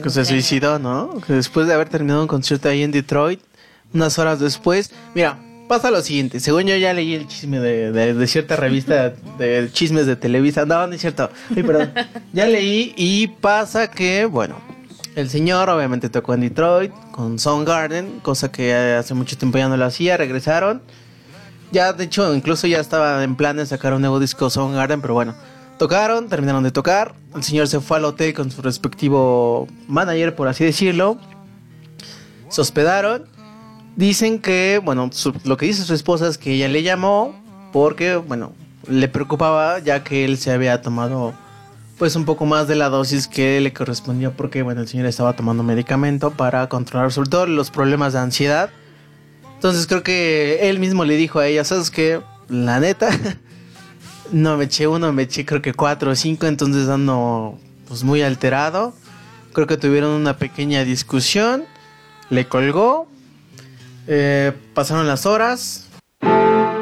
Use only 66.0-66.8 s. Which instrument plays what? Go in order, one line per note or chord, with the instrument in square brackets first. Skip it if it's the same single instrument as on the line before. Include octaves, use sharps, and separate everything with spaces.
[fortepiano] C3 F3 [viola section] A3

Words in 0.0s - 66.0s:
Que se suicidó, ¿no? Que después de haber terminado un concierto ahí en Detroit, unas horas después. Mira, pasa lo siguiente. Según yo ya leí el chisme de, cierta revista de chismes de Televisa. No, no es cierto. Ya leí y pasa que, bueno, el señor obviamente tocó en Detroit con Soundgarden, cosa que hace mucho tiempo ya no lo hacía. Regresaron. Ya, de hecho, incluso ya estaba en plan de sacar un nuevo disco Soundgarden, pero bueno. Tocaron, terminaron de tocar. El señor se fue al hotel con su respectivo manager, por así decirlo. Se hospedaron. Dicen que, bueno, su- lo que dice su esposa es que ella le llamó porque, bueno, le preocupaba ya que él se había tomado, pues, un poco más de la dosis que le correspondía porque, bueno, el señor estaba tomando medicamento para controlar sobre todo los problemas de ansiedad. Entonces creo que él mismo le dijo a ella, ¿sabes qué? La neta, no me eché uno, me eché creo que cuatro o cinco, entonces ando pues muy alterado. Creo que tuvieron una pequeña discusión, le colgó, eh, pasaron las horas,